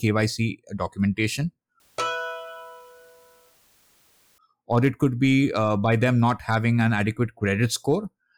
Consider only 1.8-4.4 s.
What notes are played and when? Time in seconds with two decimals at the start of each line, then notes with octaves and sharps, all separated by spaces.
1.98 B4 E5